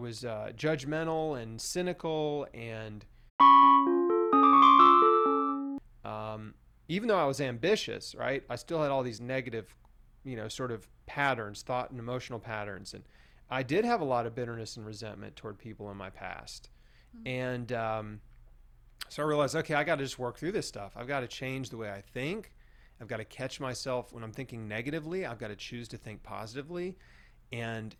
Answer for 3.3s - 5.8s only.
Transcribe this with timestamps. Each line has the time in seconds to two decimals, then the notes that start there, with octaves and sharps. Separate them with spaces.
3.40 C#4 B5 C#6
3.63 C#4
3.87 F4
4.10 A4
4.33 C#4 D#6
4.43 D6
4.53 C#4 C#6
4.62 C6 D6
4.79 F4 D6 E6
5.02 A4
5.26 C#4
5.49 C#4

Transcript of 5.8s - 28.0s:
um, even though I was ambitious, right, I still had all these negative, you know, sort of patterns, thought and emotional patterns, and I did have a lot of bitterness and resentment toward people in my past, mm-hmm. and um, so I realized, okay, I got to just work through this stuff. I've got to change the way I think. I've got to catch myself when I'm thinking negatively. I've got to choose to think positively. And